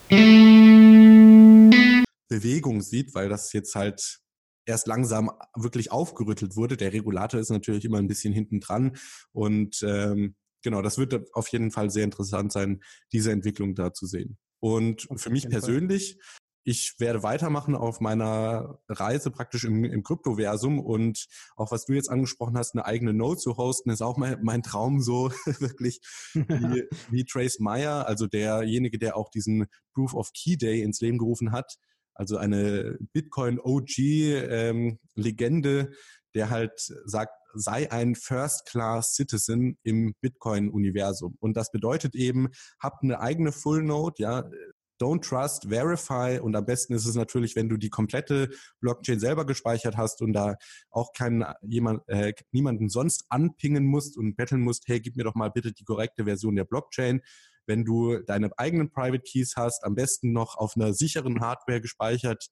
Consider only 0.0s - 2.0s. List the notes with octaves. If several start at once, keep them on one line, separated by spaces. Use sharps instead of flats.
G3
A3
B3